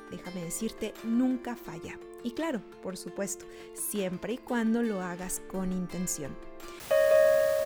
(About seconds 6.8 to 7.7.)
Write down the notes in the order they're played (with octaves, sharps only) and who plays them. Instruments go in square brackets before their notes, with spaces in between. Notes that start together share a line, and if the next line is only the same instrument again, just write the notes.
[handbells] C#5 D#5
C#5 D#5